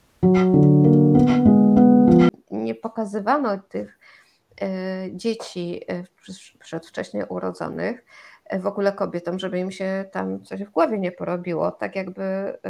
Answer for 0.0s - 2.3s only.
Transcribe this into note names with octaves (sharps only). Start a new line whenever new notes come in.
F#3
D3
A#3
B3
G#3
B3
F3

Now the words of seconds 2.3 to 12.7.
nie pokazywano tych e, dzieci przedwcześnie urodzonych w ogóle kobietom, żeby im się tam coś w głowie nie porobiło, tak jakby